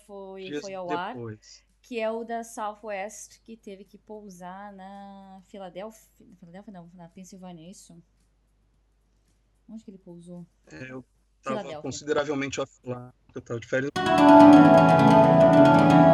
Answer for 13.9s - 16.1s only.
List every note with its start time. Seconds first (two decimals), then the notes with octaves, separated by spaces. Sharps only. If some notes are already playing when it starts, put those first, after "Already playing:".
13.96 F#4
14.06 E4
14.18 D4
14.28 C#4
14.40 G3 B3
14.53 E3 C#4
14.65 A3
14.74 E2 C#4
14.89 C#3 B3
14.99 A3
15.07 G3 B3
15.24 E3
15.40 E2 D4
15.53 C#3 D4
15.65 C#4
15.74 G3 B3
15.90 E3 C#4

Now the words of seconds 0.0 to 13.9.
foi, foi ao depois. ar, que é o da Southwest, que teve que pousar na Filadélfia, Filadélfia não, na Pensilvânia, é isso? Onde que ele pousou? É, eu estava consideravelmente offline, eu estava de férias,